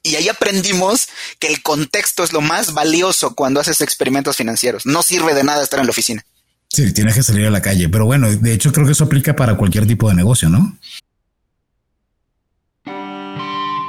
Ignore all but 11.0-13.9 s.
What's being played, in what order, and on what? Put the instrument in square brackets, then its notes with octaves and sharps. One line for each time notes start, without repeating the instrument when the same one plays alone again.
[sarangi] G3 [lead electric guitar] D4 F#5
[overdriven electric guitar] D3 C6